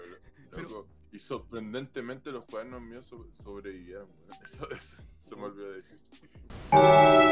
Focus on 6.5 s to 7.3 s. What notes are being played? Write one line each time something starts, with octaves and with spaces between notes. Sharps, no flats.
D#3 G3 F#4 G4 C#5 E5 G#5